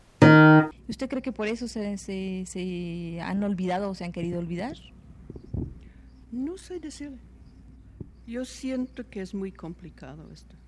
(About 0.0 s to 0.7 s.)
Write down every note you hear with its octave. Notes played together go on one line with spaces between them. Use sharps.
D#3